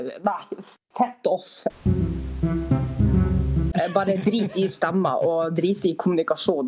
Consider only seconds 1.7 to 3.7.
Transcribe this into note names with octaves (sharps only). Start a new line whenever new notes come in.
C2 F#2 C3 F#3
E3
E3
C3 C4
C#2 G#2 C3 G#3
F#2 F#3
E3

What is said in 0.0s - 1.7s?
Nei, fett off.